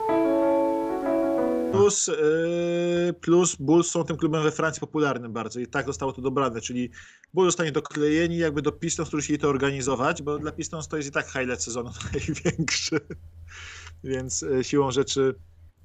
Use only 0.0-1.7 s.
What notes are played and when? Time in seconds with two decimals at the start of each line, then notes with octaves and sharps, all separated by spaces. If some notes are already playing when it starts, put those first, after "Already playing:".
Already playing: A4
0.09 E4
0.24 C#4
0.42 C#4
0.89 F#4
1.02 C#4
1.06 E4
1.22 C#4
1.38 B3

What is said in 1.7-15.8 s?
Plus, yy, plus Bulls są tym klubem we Francji popularnym bardzo i tak zostało to dobrane, czyli Bulls zostanie doklejeni jakby do Pistons, którzy chcieli to organizować, bo dla Pistons to jest i tak highlight sezonu największy, więc yy, siłą rzeczy